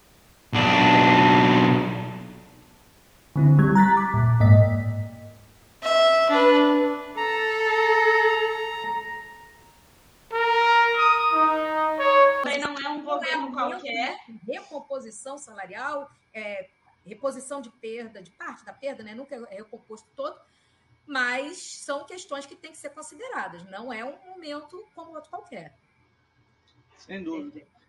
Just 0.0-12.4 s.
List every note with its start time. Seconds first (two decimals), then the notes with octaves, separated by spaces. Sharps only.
0.53 B1 D4
3.36 D3 C4 E4
3.59 G3 G#6
3.75 A#5 F#6 A6 B6
3.97 D6
4.14 A#2
4.40 G#2 A#3 D#5 B6
5.83 E5
6.30 D4 B4
7.17 A4 A#5
10.33 A#4
10.97 D#6
11.33 D#4
11.99 C#5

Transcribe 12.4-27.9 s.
Também não é um governo qualquer. Recomposição salarial, é, reposição de perda, de parte da perda, né? nunca é recomposto todo, mas são questões que têm que ser consideradas. Não é um momento como outro qualquer. Sem dúvida.